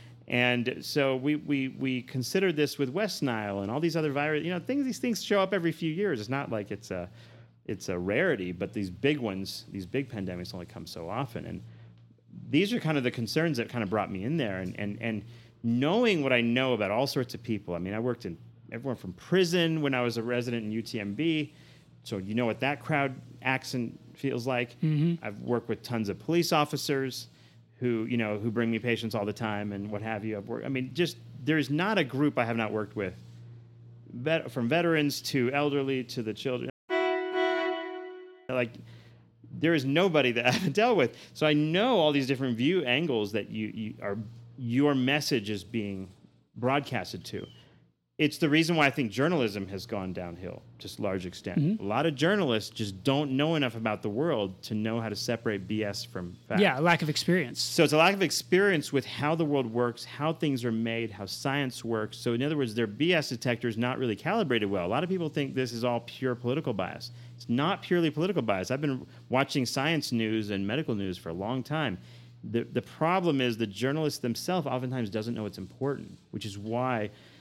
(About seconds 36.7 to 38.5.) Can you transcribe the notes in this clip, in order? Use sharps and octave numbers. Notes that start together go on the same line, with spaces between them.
E4 F#4
E4 F#4